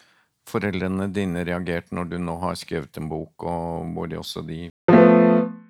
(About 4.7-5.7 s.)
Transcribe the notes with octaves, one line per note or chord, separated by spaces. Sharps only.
F3 A3 B3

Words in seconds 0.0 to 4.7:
foreldrene dine reagert når du nå har skrevet en bok, og hvor de også de